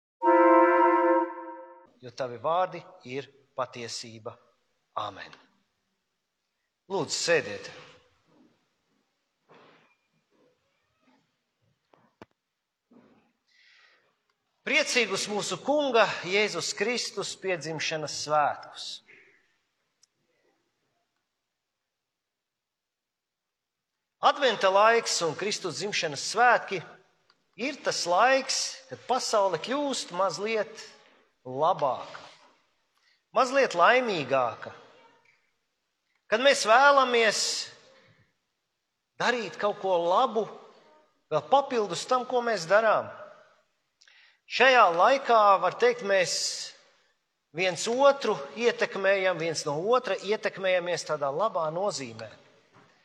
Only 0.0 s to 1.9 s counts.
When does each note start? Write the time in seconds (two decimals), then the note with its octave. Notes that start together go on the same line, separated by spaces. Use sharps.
0.22 E4 F4 C5 A#5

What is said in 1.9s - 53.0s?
jo tavi vārdi ir patiesība. Āmen! Lūdzu, sēdiet! Priecīgus mūsu Kunga Jēzus Kristus piedzimšanas svētkus! Adventa laiks un Kristus dzimšanas svētki ir tas laiks, kad pasaule kļūst mazliet labāka mazliet laimīgāka, kad mēs vēlamies darīt kaut ko labu, vēl papildus tam, ko mēs darām. Šajā laikā, var teikt, mēs viens otru ietekmējam, viens no otra ietekmējamies tādā labā nozīmē.